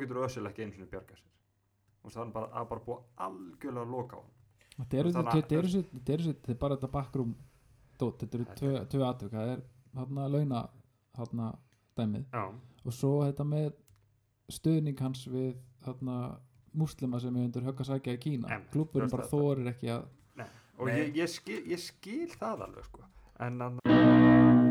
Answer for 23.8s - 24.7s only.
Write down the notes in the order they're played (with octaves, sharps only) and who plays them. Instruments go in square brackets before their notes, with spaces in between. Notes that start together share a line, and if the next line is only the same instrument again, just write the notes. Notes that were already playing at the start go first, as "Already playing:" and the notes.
[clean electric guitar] B2 D#4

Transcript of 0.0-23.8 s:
getur Össil ekki einu sinni bjarga sér. Og það er bara, að bara búa algjörlega að loka á hann Þetta að- þetta er bara þetta backroom dót, þetta eru tvö, tvö atvik. Það er hérna launa hérna dæmið. Já, og svo þetta með stuðning hans við hérna múslima sem er undir högg að sækja í Kína. Þú bara þorir ekki að nei. og Nei. ég, ég, skil, ég skil það alveg sko en, en,